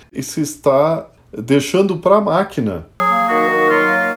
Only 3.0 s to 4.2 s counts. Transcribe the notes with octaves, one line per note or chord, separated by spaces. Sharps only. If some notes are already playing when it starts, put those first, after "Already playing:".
Already playing: F#3 G#4
A#3
D#3 F#4
D#3
F#3 F4
A#3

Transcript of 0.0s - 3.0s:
E se está deixando para a máquina